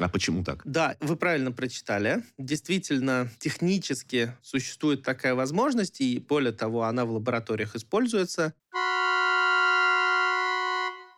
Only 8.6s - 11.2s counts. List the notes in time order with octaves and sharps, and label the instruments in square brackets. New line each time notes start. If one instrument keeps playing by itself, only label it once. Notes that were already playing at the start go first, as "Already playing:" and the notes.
[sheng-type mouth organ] F#4 B5 C6 [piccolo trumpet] F6